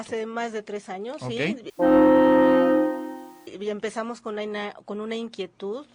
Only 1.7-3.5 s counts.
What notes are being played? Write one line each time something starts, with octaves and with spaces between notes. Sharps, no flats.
F3 C4 D#4